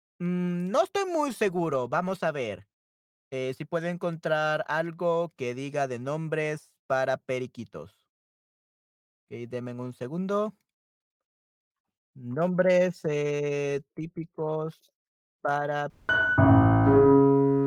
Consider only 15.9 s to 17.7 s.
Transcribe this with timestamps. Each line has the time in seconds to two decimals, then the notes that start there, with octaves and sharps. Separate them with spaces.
16.09 F#6
16.38 A1
16.86 C#3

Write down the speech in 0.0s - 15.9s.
Mm, no estoy muy seguro, vamos a ver, eh, si puedo encontrar algo que diga de nombres para periquitos. Okey, denme un segundo. Nombres, eh, típicos para